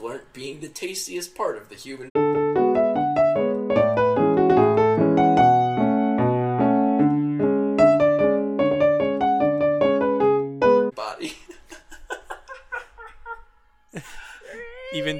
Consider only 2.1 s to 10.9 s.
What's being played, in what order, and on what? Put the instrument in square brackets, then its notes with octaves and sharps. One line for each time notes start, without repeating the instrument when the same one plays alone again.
[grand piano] D3 A4
A4
G#3 B3 F#4
E5
D3 F#5
E5
G#3 B3 C#5
C#5
A2 D5
B4
E3 G#3 C#4 G#4
F#4
F#4
A2 G#4
A4
E3 G#3 C#4
F#5
B2 F#5
A3 C#4
B2
A3 C#4
D3
G#3 C#4
D3 E5
D5
G#3 C#4 D5
D3 C#5
C#5
D5
G#3 C#4 C#5
F#5
D3 D5
D5
G#3 C#4 C#5
B4
C#3 G#4
G#3 B3 B4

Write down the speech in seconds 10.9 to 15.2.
body. Even